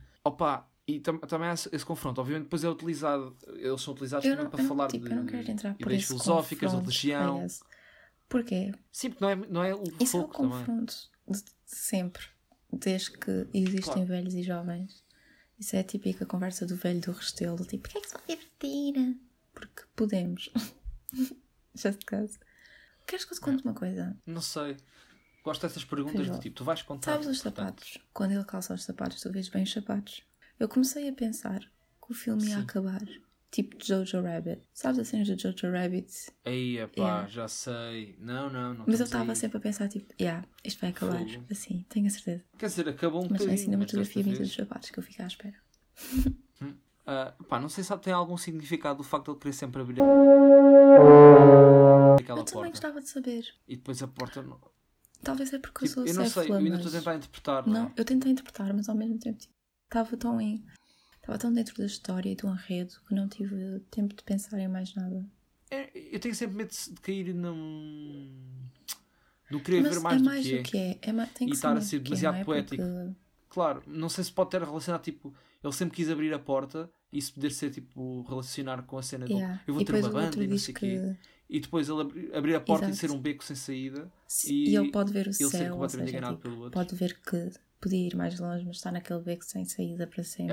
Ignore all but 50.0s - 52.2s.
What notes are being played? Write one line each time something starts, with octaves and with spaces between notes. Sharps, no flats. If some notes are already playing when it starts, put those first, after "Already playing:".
Already playing: C#4
D3
C#3